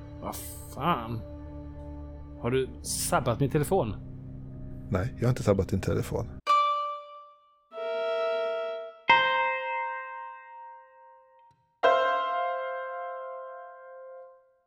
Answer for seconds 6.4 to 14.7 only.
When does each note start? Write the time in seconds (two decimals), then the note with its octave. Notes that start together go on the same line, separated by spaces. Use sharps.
6.47 D5 D6
7.73 A#4 E5
9.10 C5 A#5
11.83 C5 E5 F5